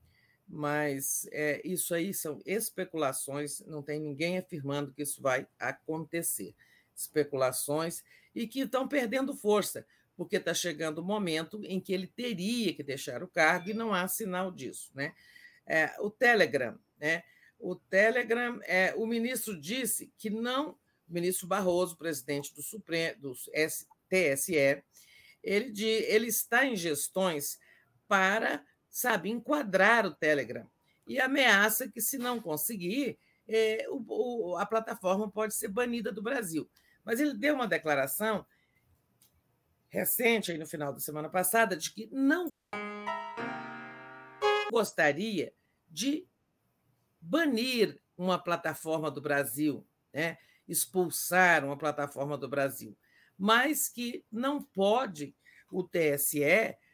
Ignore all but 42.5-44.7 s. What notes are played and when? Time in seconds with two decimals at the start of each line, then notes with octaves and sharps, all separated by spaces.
42.73 G#3
43.07 E5 A#5 B5
43.37 C3 D#3 A#3
44.42 G#4 C5 C#5